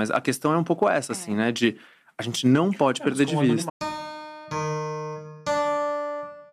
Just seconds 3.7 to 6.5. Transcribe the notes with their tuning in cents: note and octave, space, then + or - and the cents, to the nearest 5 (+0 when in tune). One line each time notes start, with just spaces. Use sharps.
D#4 -30
D#3 -25
D4 -5